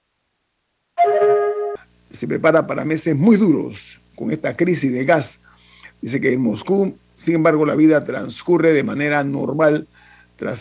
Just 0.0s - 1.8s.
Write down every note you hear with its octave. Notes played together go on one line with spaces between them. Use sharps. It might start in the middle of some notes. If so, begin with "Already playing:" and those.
F5
G#4
D#5
G#4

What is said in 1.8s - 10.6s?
se prepara para meses muy duros con esta crisis de gas. Dice que en Moscú, sin embargo, la vida transcurre de manera normal tras